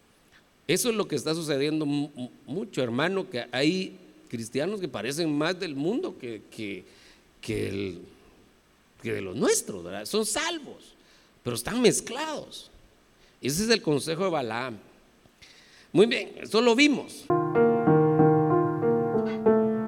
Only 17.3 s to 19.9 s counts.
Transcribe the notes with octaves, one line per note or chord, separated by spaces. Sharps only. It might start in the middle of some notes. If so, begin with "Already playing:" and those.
Already playing: D#3 F4
A#3
D#3
D#3
F4
A#3
A3
A3